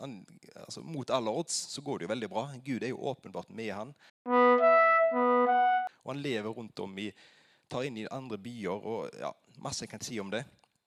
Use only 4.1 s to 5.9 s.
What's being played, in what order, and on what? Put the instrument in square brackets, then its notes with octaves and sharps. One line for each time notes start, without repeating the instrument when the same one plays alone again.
[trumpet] B3
E5
B3
F#5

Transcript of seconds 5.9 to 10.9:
og han lever rundt om i tar inn i andre byer. og ja, Masse jeg kan si om det.